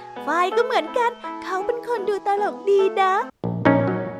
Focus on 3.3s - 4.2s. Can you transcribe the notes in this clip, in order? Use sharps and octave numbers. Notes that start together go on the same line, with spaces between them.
A#1
A#1 C#4 D#4
F#3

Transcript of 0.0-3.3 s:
ฝ้ายก็เหมือนกันเขาเป็นคนดูตลกดีนะ